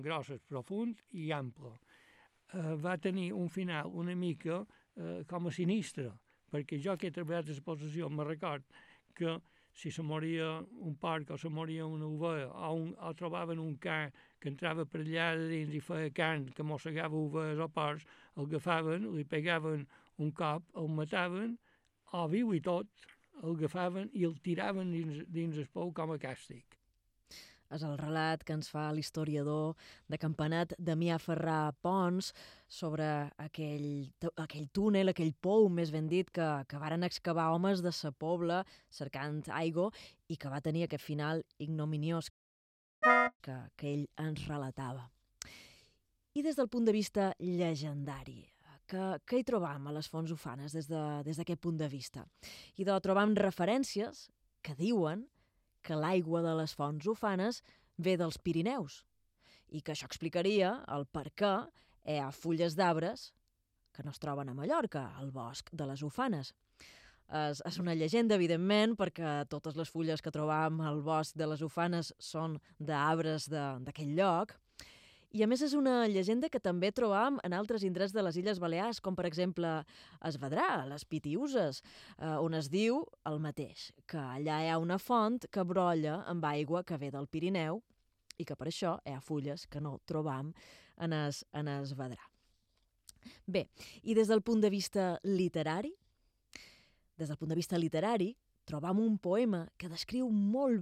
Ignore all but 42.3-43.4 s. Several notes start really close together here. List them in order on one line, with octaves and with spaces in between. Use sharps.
D#5 B3 F5